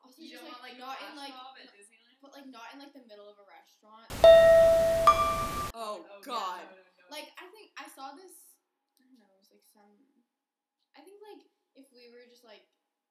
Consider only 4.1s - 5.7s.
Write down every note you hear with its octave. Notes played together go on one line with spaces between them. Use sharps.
E5
D6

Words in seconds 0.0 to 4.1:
Also, You just don't like, want like not a in like, mob at no- Disneyland? but like not in like the middle of a restaurant.